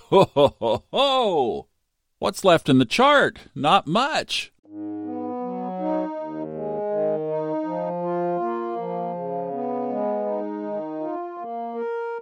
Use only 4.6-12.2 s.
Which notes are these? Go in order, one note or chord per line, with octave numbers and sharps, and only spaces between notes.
G#2
B3
F#3
D#4
D#2
G#3
D#3
D#4
F3
F4
A#3
F3
C#3
B3
G#3
D#4
D#3
F4
A#3
A#4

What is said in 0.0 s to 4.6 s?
Ho, ho, ho, ho. What's left in the chart? Not much.